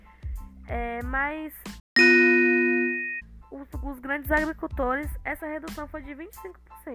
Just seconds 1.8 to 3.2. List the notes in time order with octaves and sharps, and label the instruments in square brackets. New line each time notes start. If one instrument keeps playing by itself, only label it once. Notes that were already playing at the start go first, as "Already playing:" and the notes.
[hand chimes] B3 F4 F#6 [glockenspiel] A#6 D#7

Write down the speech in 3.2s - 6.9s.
os, os grandes agricultores, essa redução foi de 25%,